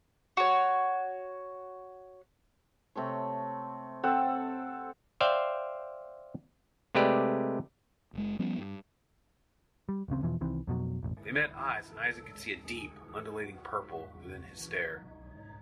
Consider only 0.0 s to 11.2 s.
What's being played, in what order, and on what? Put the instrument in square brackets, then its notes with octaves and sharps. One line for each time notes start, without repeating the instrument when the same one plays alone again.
[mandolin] F#4 C#5
[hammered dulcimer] C3 A3 C#5
[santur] C4 A4 F#5
[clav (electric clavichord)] C5 D5 E5 F5 G5
C3 G#3 A3 G4 B4 D5
[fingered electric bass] F#1 G#3
F3 G3 B3 C#4
G2
[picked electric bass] G3
D1 A1 C#3 C4
E2 B2 E3 F3
C2 D#3 E3 C4
F2 B2 F#3
E1 A1